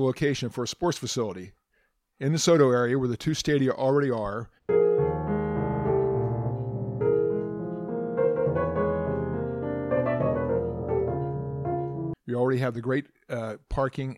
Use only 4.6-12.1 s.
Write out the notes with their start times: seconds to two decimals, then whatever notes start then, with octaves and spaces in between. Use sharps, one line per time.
4.69 F3 G#4 A#4
4.98 D#2
5.27 G#3
5.56 C2
5.85 A3 G4 A4
6.14 A#2
6.43 C3
6.72 G1
7.01 E3 G#4 A#4
7.30 G#3
7.59 F3
7.88 A#3
8.17 D#3 A#4 C5
8.36 A#4 C5
8.46 E2
8.55 B4 C#5
8.75 G#3 B4 C#5
9.05 C3
9.33 A#3
9.62 D4
9.91 B2 C5 D5
10.06 D5 E5
10.20 E1 C#5 D#5
10.35 B4 C#5
10.49 F3 A#4 C5
10.78 A#1
10.88 G4 A4
11.07 C#3 F4
11.36 E1
11.65 C#3 F4
11.95 E3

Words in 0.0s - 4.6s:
location for a sports facility in the SoDo area where the two stadia already are.